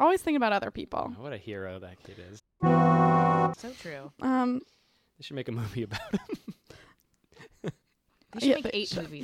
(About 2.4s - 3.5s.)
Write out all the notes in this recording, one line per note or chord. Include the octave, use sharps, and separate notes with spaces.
G2 E3 B3 C4 F#4